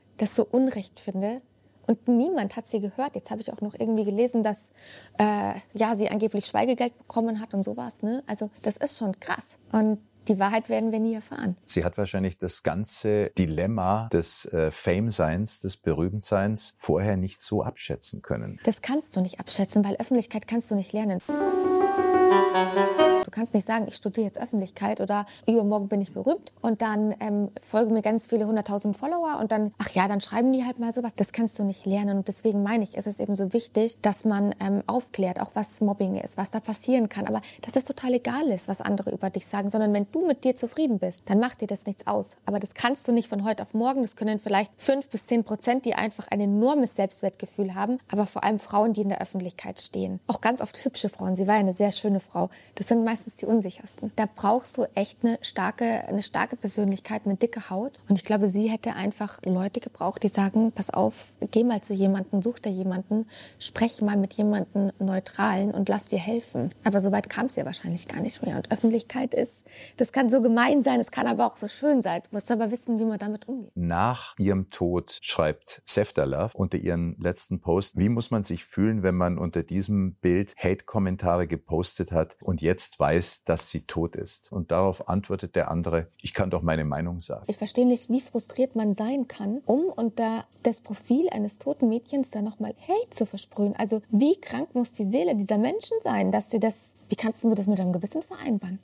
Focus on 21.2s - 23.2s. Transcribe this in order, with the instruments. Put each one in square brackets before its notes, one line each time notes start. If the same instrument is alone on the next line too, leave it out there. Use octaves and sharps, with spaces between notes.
[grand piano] D4
G4
F#4
F#4
G4
F#4
F#4
[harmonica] G3
F#3
G3
[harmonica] D#4 [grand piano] F#4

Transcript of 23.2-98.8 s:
Du kannst nicht sagen, ich studiere jetzt Öffentlichkeit oder übermorgen bin ich berühmt und dann ähm, folgen mir ganz viele hunderttausend Follower und dann, ach ja, dann schreiben die halt mal sowas. Das kannst du nicht lernen und deswegen meine ich, ist es eben so wichtig, dass man ähm, aufklärt, auch was Mobbing ist, was da passieren kann, aber dass es total egal ist, was andere über dich sagen, sondern wenn du mit dir zufrieden bist, dann macht dir das nichts aus aus. Aber das kannst du nicht von heute auf morgen. Das können vielleicht fünf bis zehn Prozent, die einfach ein enormes Selbstwertgefühl haben. Aber vor allem Frauen, die in der Öffentlichkeit stehen. Auch ganz oft hübsche Frauen. Sie war ja eine sehr schöne Frau. Das sind meistens die unsichersten. Da brauchst du echt eine starke, eine starke Persönlichkeit, eine dicke Haut. Und ich glaube, sie hätte einfach Leute gebraucht, die sagen, pass auf, geh mal zu jemandem, such dir jemanden, sprech mal mit jemandem Neutralen und lass dir helfen. Aber so weit kam es ja wahrscheinlich gar nicht mehr. Und Öffentlichkeit ist, das kann so gemein sein, es kann aber auch so schön sein. Du musst aber wissen, wie man damit umgeht. Nach ihrem Tod schreibt Sefdallah unter ihren letzten Post, wie muss man sich fühlen, wenn man unter diesem Bild Hate-Kommentare gepostet hat und jetzt weiß, dass sie tot ist? Und darauf antwortet der andere, ich kann doch meine Meinung sagen. Ich verstehe nicht, wie frustriert man sein kann, um unter das Profil eines toten Mädchens da nochmal Hate zu versprühen. Also wie krank muss die Seele dieser Menschen sein, dass sie das wie kannst du das mit deinem Gewissen vereinbaren?